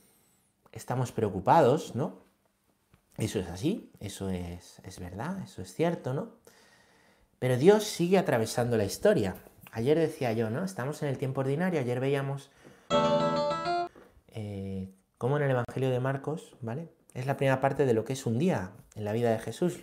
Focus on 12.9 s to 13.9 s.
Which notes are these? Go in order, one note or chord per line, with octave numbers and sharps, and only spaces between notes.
E2 D3 A3 E5
D5
E4
D4
E4
F4